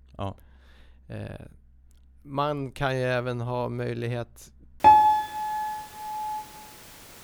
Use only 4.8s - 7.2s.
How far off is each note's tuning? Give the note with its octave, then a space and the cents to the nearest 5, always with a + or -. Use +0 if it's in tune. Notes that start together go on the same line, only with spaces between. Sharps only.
G#5 +45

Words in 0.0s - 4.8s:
Ja. Eh, Man kan ju även ha möjlighet